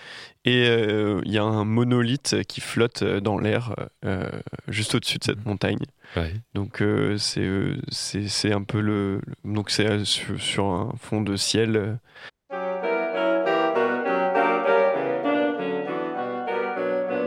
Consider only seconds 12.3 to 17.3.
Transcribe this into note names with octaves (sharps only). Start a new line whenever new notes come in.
F#3 C#4 G4
G3 B3 E4 A#4
F#3 C#4 E4 A#4
E3 A#3 E4 G4 A#4
B2 G3 B3 F#4 A#4
F#3 C#4 G4
F#3 A#3 D4 G4 A#4
G3 C#4 G4 A#4
C#3 E3 B3
B2 A#3 D4
D3 F#3 C#4
E3 B3 D4 F#4
B2 G3 B3 F#4
G3 B3 F#4 A#4
B2 F#3 B3 D4 F#4
A#2 F#3 B3 D4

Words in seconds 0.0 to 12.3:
il y a un monolithe qui flotte dans l'air juste au-dessus de cette montagne. Donc c'est un peu le donc c'est sur, un fond de ciel